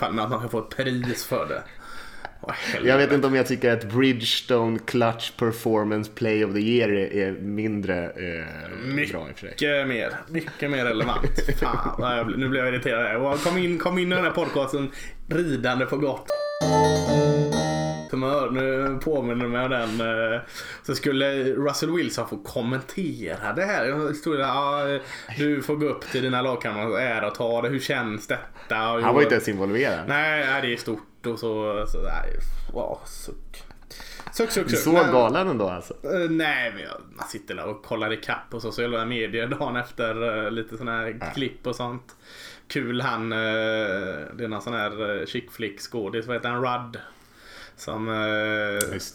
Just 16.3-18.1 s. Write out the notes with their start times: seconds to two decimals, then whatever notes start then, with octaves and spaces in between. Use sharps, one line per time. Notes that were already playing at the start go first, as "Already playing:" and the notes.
Already playing: D5
16.61 F2 D#3 C5
16.73 A4
16.84 A#4
16.96 C5
17.06 D#2 D3
17.52 D#2 D#3 A#4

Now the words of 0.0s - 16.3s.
fall. Men att man kan få ett pris för det. Helvete. Jag vet inte om jag tycker att Bridgestone Clutch Performance Play of the Year är, mindre eh, bra i och för sig. Mycket mer. Mycket mer relevant. Fan, nu blir jag irriterad. Kom in, kom in i den här podcasten ridande på gott